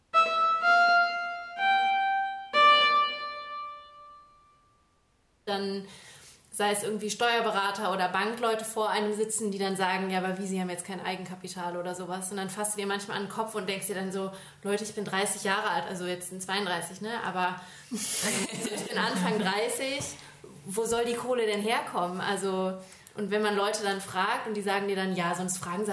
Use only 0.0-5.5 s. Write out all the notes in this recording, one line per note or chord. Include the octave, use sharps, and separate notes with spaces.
E5
F5
G5
D5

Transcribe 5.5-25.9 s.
dann sei es irgendwie Steuerberater oder Bankleute vor einem sitzen, die dann sagen, ja, aber wie, sie haben jetzt kein Eigenkapital oder sowas. Und dann fasst du dir manchmal an den Kopf und denkst dir dann so, Leute, ich bin 30 Jahre alt, also jetzt sind 32, ne? Aber also ich bin Anfang 30, wo soll die Kohle denn herkommen? Also Und wenn man Leute dann fragt und die sagen dir dann, ja, sonst fragen sie